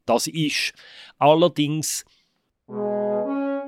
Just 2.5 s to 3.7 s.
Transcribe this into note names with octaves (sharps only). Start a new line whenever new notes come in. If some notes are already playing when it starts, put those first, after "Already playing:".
B2 G#3
C#4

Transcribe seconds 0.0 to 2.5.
Das ist allerdings,